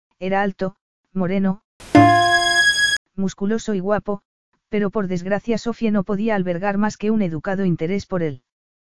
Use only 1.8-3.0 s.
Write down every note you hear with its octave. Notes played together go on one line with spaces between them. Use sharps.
A2 D4 F4 G#6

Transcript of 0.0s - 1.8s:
era alto, moreno,